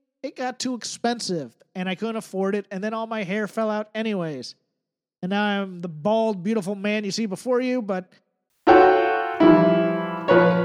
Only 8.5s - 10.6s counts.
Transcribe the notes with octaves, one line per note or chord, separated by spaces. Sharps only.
F4 F#4 A4 C#5 F#5 G5
E3 F3 G3 E4
F3 B4 C#5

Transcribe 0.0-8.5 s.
it got too expensive and I couldn't afford it and then all my hair fell out anyways. And now I'm the bald beautiful man you see before you, but